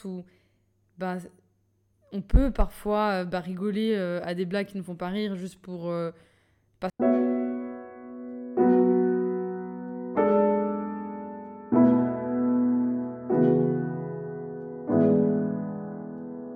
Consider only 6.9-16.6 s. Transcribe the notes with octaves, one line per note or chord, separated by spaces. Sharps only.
B3 F#4 C#5 E5
F#3 B3 F#4
G#3 D4 A4 D5
B2 A3 E4 B4
C#3 E3 B3 F#4
A2 E3 G#3 B3 D4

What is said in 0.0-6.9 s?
où bah, on peut parfois euh, bah, rigoler euh, à des blagues qui ne font pas rire juste pour euh, pas